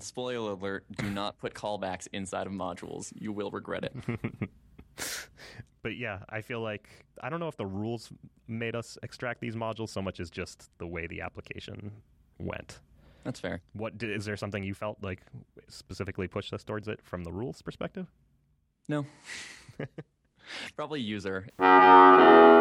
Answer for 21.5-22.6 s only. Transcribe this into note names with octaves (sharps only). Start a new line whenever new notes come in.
F#2
F#2
F#2
E2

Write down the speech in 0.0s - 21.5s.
Spoiler alert: Do not put callbacks inside of modules. You will regret it. but yeah, I feel like I don't know if the rules made us extract these modules so much as just the way the application went. That's fair. What did, is there something you felt like specifically pushed us towards it from the rules perspective? No. Probably user.